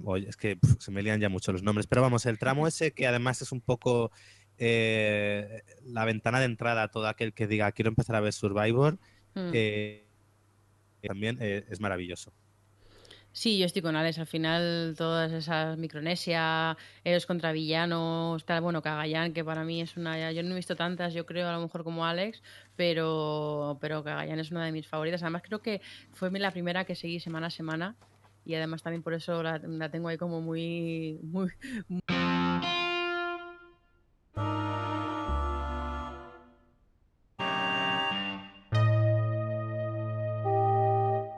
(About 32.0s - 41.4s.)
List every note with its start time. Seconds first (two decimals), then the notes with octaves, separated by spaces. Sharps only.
32.10 F3 C4
32.64 F4
34.37 G#2 D4 D#4 F4 A#4 E5
35.28 C#2 B3 F4
37.40 F#2 C3 D#4 G4 C#5 A#5 F7
38.11 G2
38.72 A2 D#5
40.46 G4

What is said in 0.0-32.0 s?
es que pff, se me lían ya mucho los nombres, pero vamos, el tramo ese que además es un poco eh, la ventana de entrada a todo aquel que diga quiero empezar a ver Survivor, mm. eh, también eh, es maravilloso. Sí, yo estoy con Alex. Al final, todas esas Micronesia, Héroes contra villanos, tal, bueno, Cagayán, que para mí es una. Yo no he visto tantas, yo creo, a lo mejor como Alex, pero, pero Cagayán es una de mis favoritas. Además, creo que fue la primera que seguí semana a semana y además también por eso la, la tengo ahí como muy, muy,